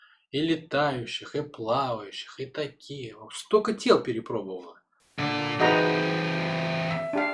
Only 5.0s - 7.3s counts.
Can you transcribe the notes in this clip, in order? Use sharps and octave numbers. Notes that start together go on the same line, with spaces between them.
A#2 D3 D5
E3 C4 D#4 F#4 G#4 B4 D#5 A#5
E5
D4 G4 F5